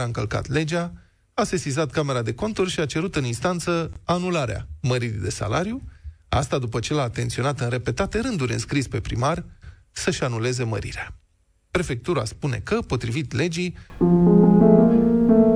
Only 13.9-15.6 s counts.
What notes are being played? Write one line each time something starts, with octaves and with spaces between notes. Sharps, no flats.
F3
G#3
G#3
A3
A#3
A3